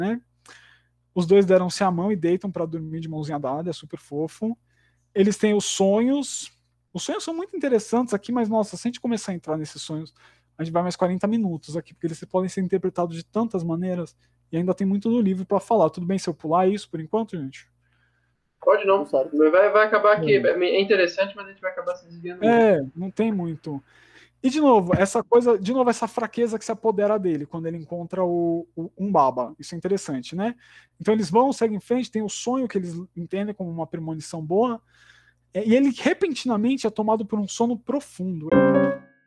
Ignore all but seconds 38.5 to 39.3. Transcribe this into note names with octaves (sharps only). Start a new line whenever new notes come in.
C#3 G3 C4 C5
C#5